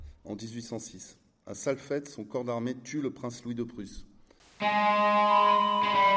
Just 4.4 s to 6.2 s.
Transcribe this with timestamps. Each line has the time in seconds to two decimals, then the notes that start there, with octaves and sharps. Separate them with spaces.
4.62 G#3 G#5
5.28 B5
5.83 G#3
5.95 G3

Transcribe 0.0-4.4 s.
en 1806. À Salfette, son corps d'armée tue le prince Louis de Prusse.